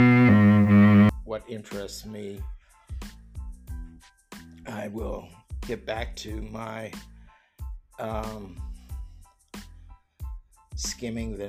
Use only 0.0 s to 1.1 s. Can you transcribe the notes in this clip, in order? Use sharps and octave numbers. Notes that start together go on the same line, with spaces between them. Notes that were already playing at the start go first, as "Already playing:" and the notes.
Already playing: B2
G#2
G#2